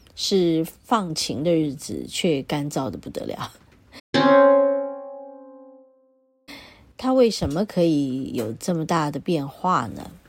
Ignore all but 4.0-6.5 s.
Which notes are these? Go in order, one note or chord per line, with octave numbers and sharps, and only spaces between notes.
C4 C#4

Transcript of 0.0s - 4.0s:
是放晴的日子，却干燥的不得了。